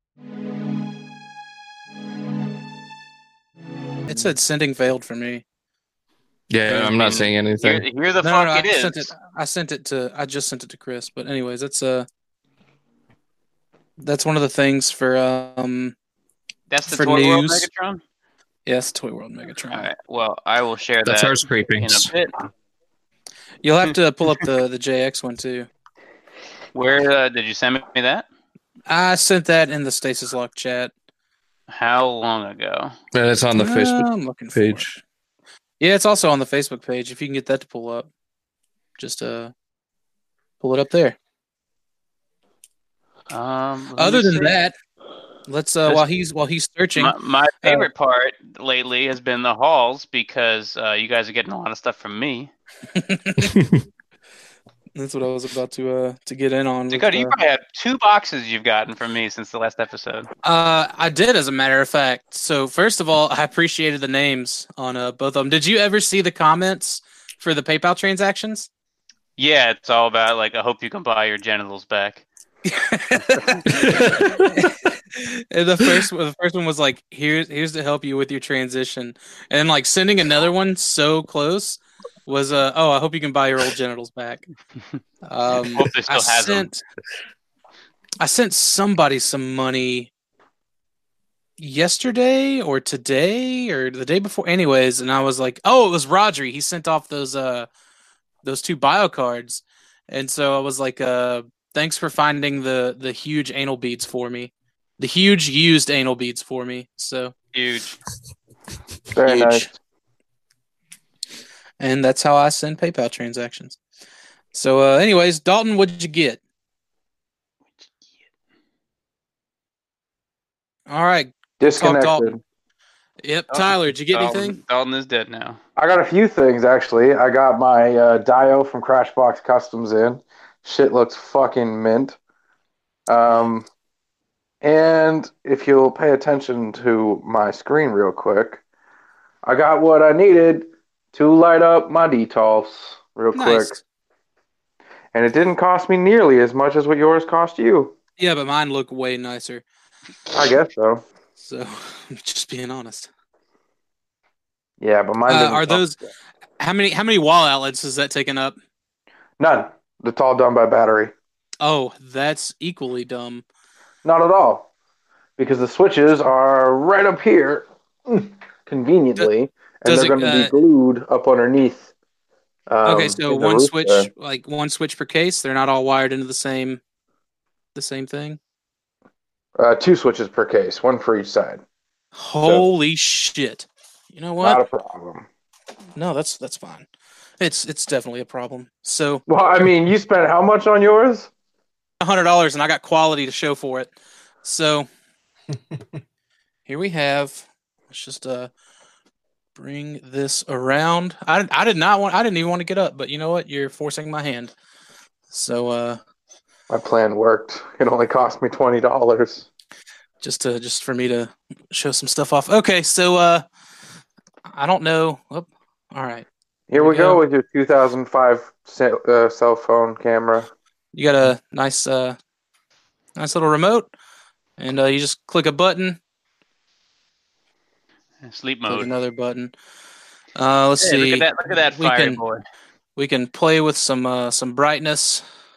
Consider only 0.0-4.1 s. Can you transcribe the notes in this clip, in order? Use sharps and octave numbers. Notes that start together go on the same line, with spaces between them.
D3 G#3 B3
G#5
G#5
D3 G#3 B3
A5
C#3 E3 B3 A5